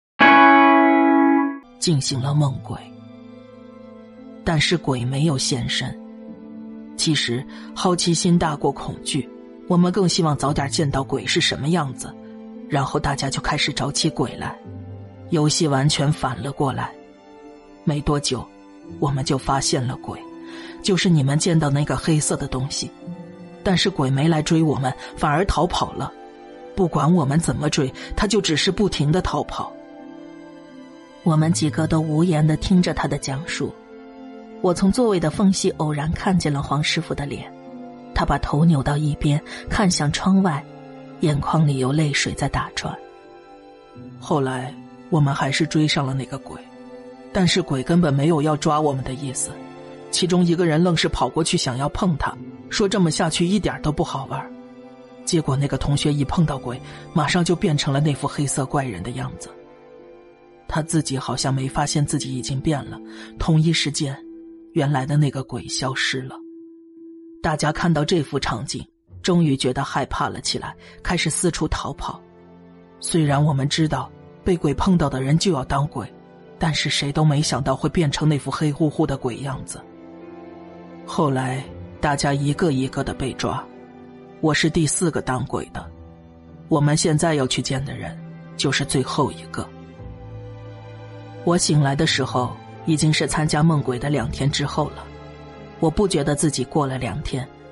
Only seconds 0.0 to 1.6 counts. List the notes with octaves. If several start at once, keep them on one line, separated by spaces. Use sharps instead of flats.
C#4 E4 B4 C#5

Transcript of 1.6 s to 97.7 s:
进行了梦鬼，但是鬼没有现身。其实好奇心大过恐惧，我们更希望早点见到鬼是什么样子，然后大家就开始找起鬼来。游戏完全反了过来，没多久，我们就发现了鬼，就是你们见到那个黑色的东西。但是鬼没来追我们，反而逃跑了。不管我们怎么追，他就只是不停的逃跑。我们几个都无言的听着他的讲述。我从座位的缝隙偶然看见了黄师傅的脸，他把头扭到一边，看向窗外，眼眶里有泪水在打转。后来我们还是追上了那个鬼，但是鬼根本没有要抓我们的意思。其中一个人愣是跑过去想要碰他，说这么下去一点都不好玩。结果那个同学一碰到鬼，马上就变成了那副黑色怪人的样子。他自己好像没发现自己已经变了，同一时间，原来的那个鬼消失了。大家看到这幅场景，终于觉得害怕了起来，开始四处逃跑。虽然我们知道被鬼碰到的人就要当鬼，但是谁都没想到会变成那副黑乎乎的鬼样子。后来大家一个一个的被抓，我是第四个当鬼的。我们现在要去见的人，就是最后一个。我醒来的时候，已经是参加梦鬼的两天之后了。我不觉得自己过了两天，